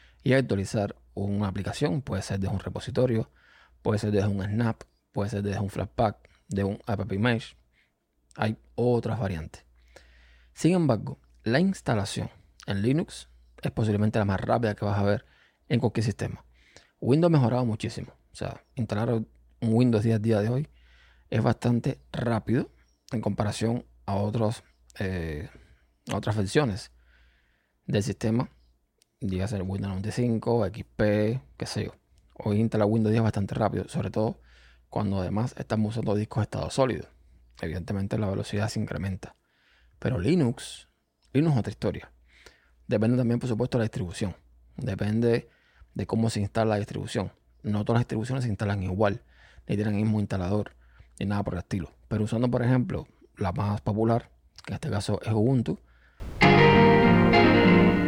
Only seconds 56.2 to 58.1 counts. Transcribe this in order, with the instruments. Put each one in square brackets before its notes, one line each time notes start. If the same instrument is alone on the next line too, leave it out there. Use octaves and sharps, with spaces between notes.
[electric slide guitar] G2 D3 G#3 F4 G#4
G4 A#4
G2 D#3 A#3
G#2 F3 A#3
G#2 F3 A#3 F4 G#4
C4 D#4
A#3 D4
G2 F3 G#3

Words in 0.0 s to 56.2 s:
y actualizar una aplicación. Puede ser desde un repositorio, puede ser desde un Snap, puede ser desde un Flatpak, de un app image. Hay otras variantes. Sin embargo, la instalación en Linux es posiblemente la más rápida que vas a ver en cualquier sistema. Windows ha mejorado muchísimo. O sea, instalar un Windows 10 a día de hoy es bastante rápido en comparación a, otros, eh, otras versiones del sistema. Diga ser Windows 95, XP, qué sé yo. Hoy instalar Windows 10 bastante rápido, sobre todo cuando además estamos usando discos de estado sólido. Evidentemente la velocidad se incrementa. Pero Linux, Linux es otra historia. Depende también, por supuesto, de la distribución. Depende de cómo se instala la distribución. No todas las distribuciones se instalan igual ni tienen el mismo instalador, ni nada por el estilo. Pero usando, por ejemplo, la más popular, que en este caso es Ubuntu,